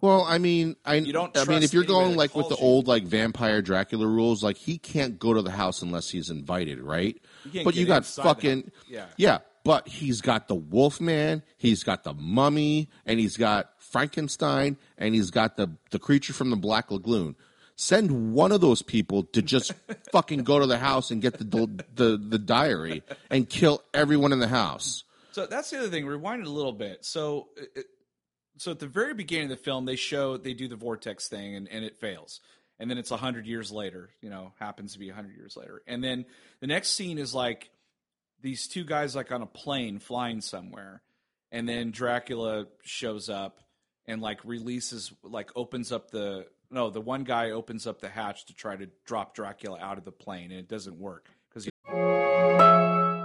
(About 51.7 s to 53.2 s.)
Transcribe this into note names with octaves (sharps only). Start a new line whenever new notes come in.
F3 G#4 C#5
E5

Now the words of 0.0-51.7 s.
Well, I mean, I don't I mean, if you're going like with the you. old like vampire Dracula rules, like he can't go to the house unless he's invited, right? can't But you got fucking. Yeah. yeah. But he's got the Wolfman, he's got the Mummy, and he's got Frankenstein, and he's got the the creature from the Black Lagoon. Send one of those people to just fucking go to the house and get the the the diary and kill everyone in the house. So that's the other thing. Rewind it a little bit. So, it, so at the very beginning of the film, they show they do the vortex thing, and, and it fails. And then it's a hundred years later. You know, happens to be a hundred years later. And then the next scene is like these two guys like on a plane flying somewhere, and then Dracula shows up and like releases, like opens up the no, the one guy opens up the hatch to try to drop Dracula out of the plane, and it doesn't work because he